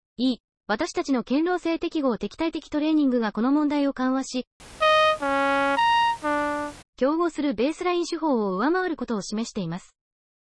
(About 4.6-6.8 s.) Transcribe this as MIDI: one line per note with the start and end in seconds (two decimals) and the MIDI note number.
4.81 5.12 75
5.21 5.77 61
5.77 6.11 82
6.24 6.68 62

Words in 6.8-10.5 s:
競合するベースライン手法を上回ることを示しています。